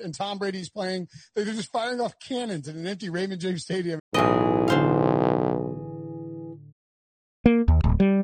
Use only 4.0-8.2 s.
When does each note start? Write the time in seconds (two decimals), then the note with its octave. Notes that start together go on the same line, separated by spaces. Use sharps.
4.14 B1 A2 E3 G#4 D#5
4.68 D3 C5 F5
7.46 A#3
7.68 D#2
7.84 D1
8.00 G3